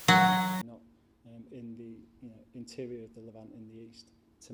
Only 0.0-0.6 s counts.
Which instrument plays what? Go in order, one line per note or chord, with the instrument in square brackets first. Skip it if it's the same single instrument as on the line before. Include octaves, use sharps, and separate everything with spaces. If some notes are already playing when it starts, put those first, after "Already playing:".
[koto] F#3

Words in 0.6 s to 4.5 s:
not um, in the you know, interior of the Levant in the east, to